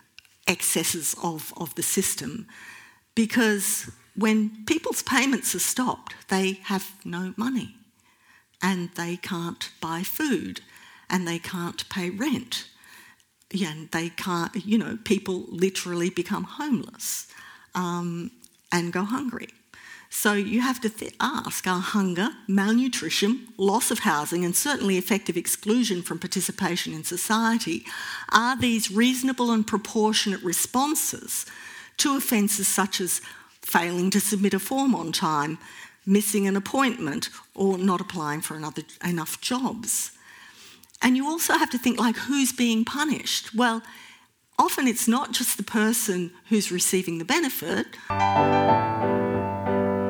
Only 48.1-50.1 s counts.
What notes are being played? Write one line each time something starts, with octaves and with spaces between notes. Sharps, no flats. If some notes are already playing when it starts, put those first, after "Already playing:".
Already playing: G2 A5 D6
G5 B5
D3 G3 B3 E5 A5
D5 G5
A2 E5 A5
G3 B3
G2
G3 B3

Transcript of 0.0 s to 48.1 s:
excesses of, of the system because when people's payments are stopped, they have no money and they can't buy food and they can't pay rent. And they can't, you know, people literally become homeless um, and go hungry. So you have to th- ask are hunger, malnutrition, loss of housing, and certainly effective exclusion from participation in society, are these reasonable and proportionate responses to offences such as failing to submit a form on time, missing an appointment, or not applying for another, enough jobs. And you also have to think like who's being punished? Well, often it's not just the person who's receiving the benefit.